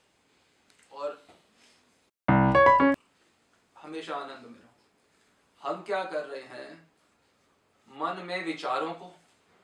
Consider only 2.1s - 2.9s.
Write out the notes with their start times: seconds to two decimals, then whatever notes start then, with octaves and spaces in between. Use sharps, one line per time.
2.28 C2
2.55 C#5
2.66 B5
2.80 C#4